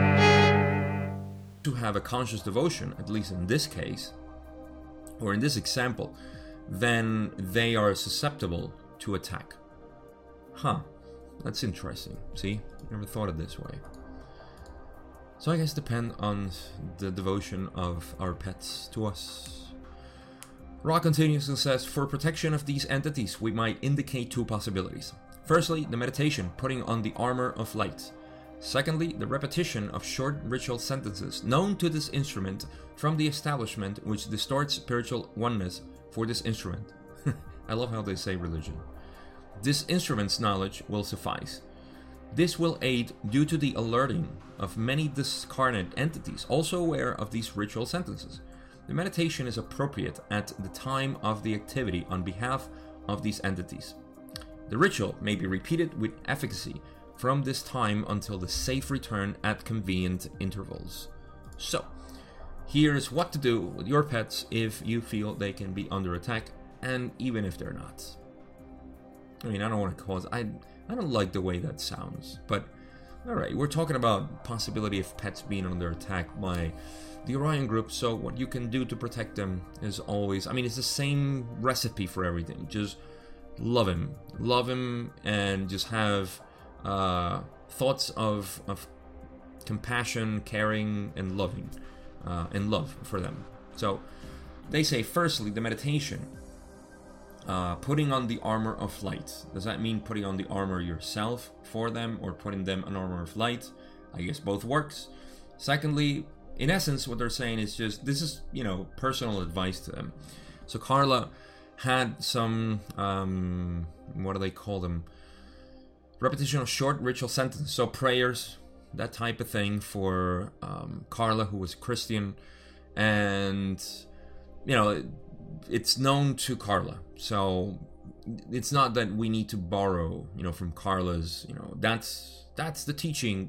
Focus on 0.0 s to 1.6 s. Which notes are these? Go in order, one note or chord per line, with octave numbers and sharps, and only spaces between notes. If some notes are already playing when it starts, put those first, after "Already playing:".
Already playing: G2 D3
G#4